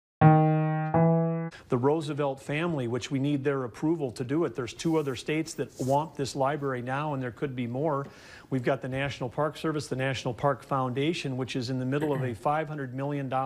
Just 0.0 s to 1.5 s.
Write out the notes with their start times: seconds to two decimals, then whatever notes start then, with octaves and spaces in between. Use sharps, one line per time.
0.21 D#3
0.94 E3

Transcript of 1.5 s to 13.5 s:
the Roosevelt family, which we need their approval to do it. There's two other states that want this library now, and there could be more. We've got the National Park Service, the National Park Foundation, which is in the middle of a $500 million